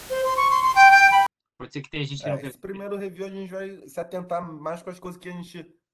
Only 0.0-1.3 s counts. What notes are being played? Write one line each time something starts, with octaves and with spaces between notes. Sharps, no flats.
C5
C6
C#6
C6
C6
G5
G5
B5